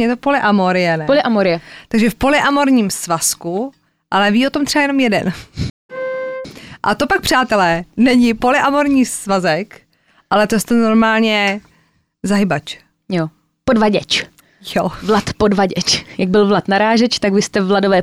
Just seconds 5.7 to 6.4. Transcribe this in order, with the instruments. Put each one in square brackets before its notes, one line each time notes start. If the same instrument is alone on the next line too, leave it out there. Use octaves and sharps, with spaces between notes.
[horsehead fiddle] C5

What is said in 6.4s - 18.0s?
A to pak, přátelé, není polyamorní svazek, ale to je to normálně zahybač. Jo. Podvaděč. Jo. Vlad podvaděč. Jak byl Vlad narážeč, tak vy jste Vladové